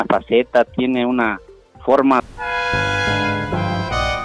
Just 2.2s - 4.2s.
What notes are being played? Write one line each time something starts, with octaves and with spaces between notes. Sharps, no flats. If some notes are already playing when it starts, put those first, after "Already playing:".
B4 F5 G#5
G1
G#2 D3
G2 F3 E4 C5 G5
A#1 D5 D#5 F#5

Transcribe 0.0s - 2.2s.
faceta, tiene una forma